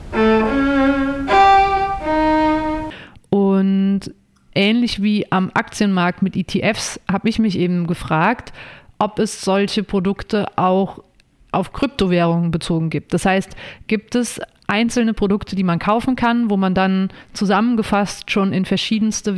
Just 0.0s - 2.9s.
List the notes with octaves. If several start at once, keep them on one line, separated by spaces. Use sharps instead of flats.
A3
C#4
G4
D#4